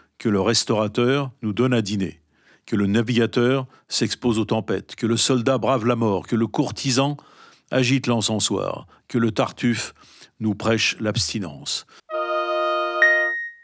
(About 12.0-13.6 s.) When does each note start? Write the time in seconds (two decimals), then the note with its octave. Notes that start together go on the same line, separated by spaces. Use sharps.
12.12 F4 A#4 D#5
13.02 A#6